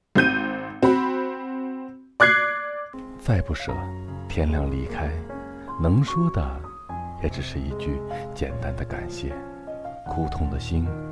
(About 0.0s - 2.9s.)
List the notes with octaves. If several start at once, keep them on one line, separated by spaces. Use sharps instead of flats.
G#1 C4 G6 D#7
C4 F#4 B5
D5 D6 F#6 G#6 C7